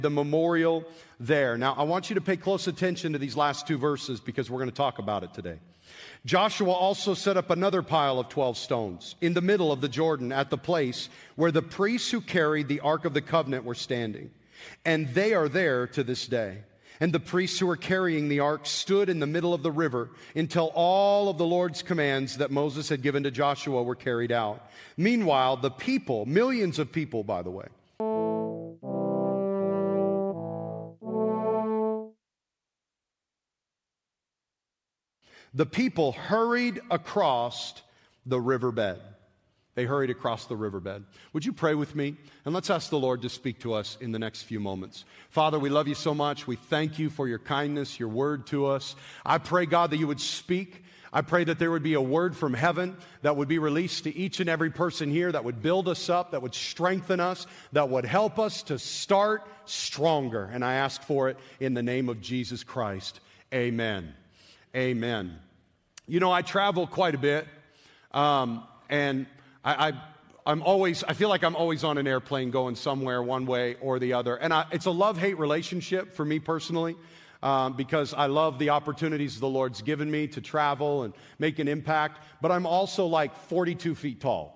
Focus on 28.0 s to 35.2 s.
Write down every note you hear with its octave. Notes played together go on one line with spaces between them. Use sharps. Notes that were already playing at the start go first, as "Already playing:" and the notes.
Already playing: A3
A2 E3
C3 E3 G3
A2 E3
A2 E3
B2 F#3 A3